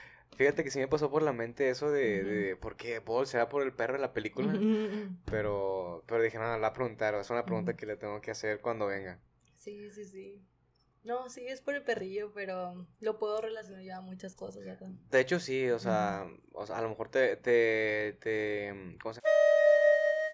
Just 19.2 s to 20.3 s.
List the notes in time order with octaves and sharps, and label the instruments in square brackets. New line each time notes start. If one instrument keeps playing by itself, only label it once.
[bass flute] D5 [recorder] D#5